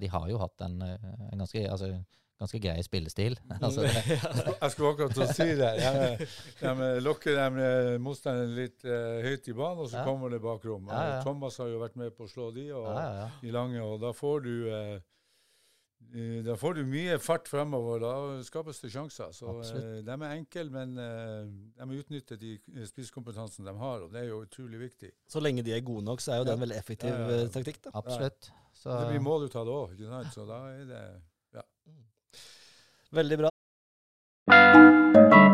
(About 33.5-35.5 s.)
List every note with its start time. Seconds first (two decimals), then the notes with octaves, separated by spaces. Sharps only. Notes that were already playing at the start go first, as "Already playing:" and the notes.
34.48 G2 B3 F5
34.74 D#4 G#5
35.14 G#2 A3 C#5 D#5
35.31 D3 G3 E5 B5 C#6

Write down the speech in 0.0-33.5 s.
De har jo hatt en, en ganske, altså, ganske grei spillestil. altså, det, Jeg skulle akkurat til å si det. De, de lokker dem eh, motstanderen litt uh, høyt i banen, og så Ja. kommer det bakrom. Ja, ja. Thomas har jo vært med på å slå de, og ja, ja, ja. de lange, og da får du eh, da får du mye fart fremover, da skapes det sjanser. Så Absolutt. De er enkle, men de de utnytter de spisskompetansen de har, og det er jo utrolig viktig. Så lenge de er gode nok, så er jo det en veldig effektiv Ja, ja, ja. taktikk. da. Absolutt. Så, Det blir mål ut av det òg, ikke sant? Så da er det Veldig bra.